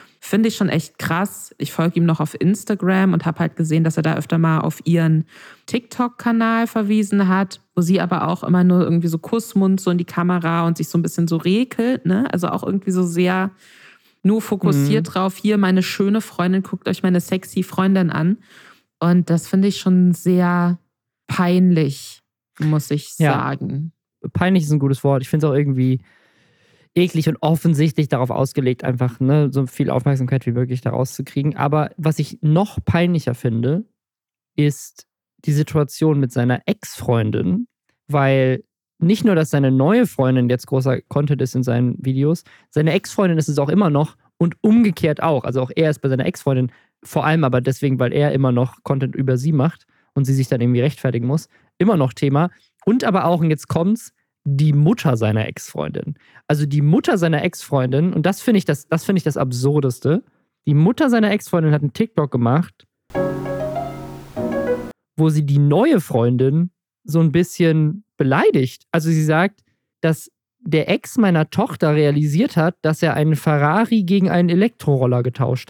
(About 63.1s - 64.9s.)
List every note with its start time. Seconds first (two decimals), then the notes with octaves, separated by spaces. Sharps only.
63.14 D#2 C#3 F#3 C#4 C#5
63.45 C#5
63.60 D#5
63.76 F5
64.36 A#2 F#3 B3 D#4 D#5
64.52 C#5
64.67 B4